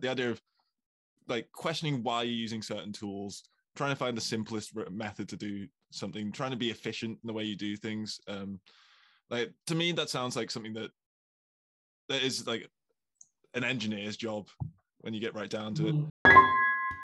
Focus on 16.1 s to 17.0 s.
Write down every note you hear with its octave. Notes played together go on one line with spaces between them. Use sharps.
G#6
B6
C6